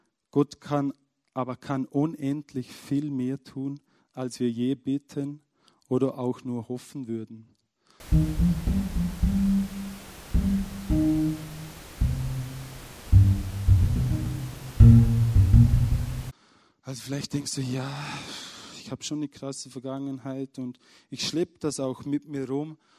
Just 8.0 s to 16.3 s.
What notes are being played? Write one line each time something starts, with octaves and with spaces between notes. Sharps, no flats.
D#3
F3
G3
F3
G3
G3
D#3
C3
G2
G2
C3
C3
D#3
C3
A#2
G2
A#2
C3
C3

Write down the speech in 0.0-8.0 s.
Gott kann aber kann unendlich viel mehr tun, als wir je bitten oder auch nur hoffen würden.